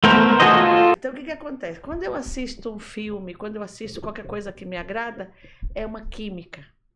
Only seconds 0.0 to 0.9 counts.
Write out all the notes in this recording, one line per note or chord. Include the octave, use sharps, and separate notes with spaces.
A3 B3 A4 A#4 C5
F#4 G#4 A4 C5 D#5
F4 A4